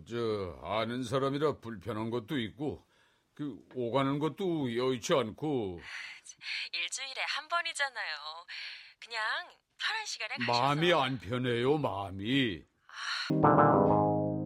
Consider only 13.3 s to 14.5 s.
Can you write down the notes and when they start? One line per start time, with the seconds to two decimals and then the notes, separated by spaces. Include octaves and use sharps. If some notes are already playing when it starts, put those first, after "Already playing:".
Already playing: D#3 G3 C4 D#4
13.43 A#2 D3
13.57 A#2 D3
13.73 G2 D#3 G#3 C4 D#4
13.90 G#2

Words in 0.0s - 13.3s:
저, 아는 사람이라 불편한 것도 있고, 그, 오가는 것도 여의치 않고, 일주일에 한 번이잖아요. 그냥 편한 시간에 가셔서. 마음이 안 편해요, 마음이.